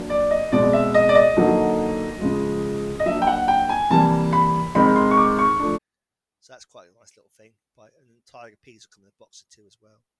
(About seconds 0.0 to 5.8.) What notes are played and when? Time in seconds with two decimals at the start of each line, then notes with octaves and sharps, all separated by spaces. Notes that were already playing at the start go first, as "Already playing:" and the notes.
Already playing: F#3 A#3 D4
0.10 D5
0.31 D#5
0.52 B2 G#3 C4 D5
0.73 E5
0.94 D#5
1.09 D5
1.15 D#5
1.37 D3 F#3 A#3 D#4
2.21 C#3 F3 G#3
3.00 D#5
3.06 F#3 A#3 D4 E5
3.22 G5
3.27 F#5
3.48 G5
3.69 G#5
3.90 C3 E3 G3 A#3 A5
4.33 B5
4.75 C3 D#3 G#3 C4 D#4 B5
4.96 C6
5.11 C#6
5.17 D6
5.39 C#6
5.59 F3 A3 D4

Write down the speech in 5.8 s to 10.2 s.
So that's quite a nice little thing. Buy, and then Tiger Ps will come in a box of two as well.